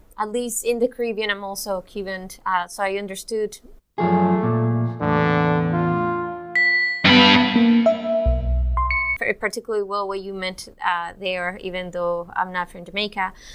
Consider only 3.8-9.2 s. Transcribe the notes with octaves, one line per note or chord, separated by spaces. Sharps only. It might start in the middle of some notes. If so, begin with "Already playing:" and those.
F#2 F3 A3 G#4
A#2
E2 A2 D3
F4
B6
G2 B3 B5
A#3
E5
B1
C6
C#7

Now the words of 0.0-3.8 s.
at least in the Caribbean, I'm also Cuban, uh, so I understood